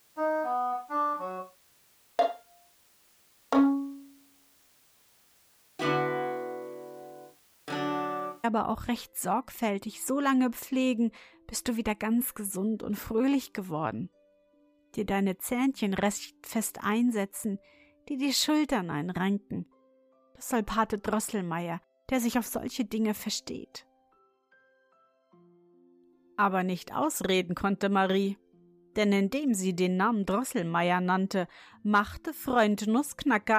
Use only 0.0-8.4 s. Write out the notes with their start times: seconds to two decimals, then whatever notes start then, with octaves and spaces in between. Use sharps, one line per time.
0.17 D#4
0.44 B3
0.90 D4
1.19 F#3
2.19 F5
3.52 C#4
5.79 D3 B3 E4 F#4
7.68 D3 F#3 D4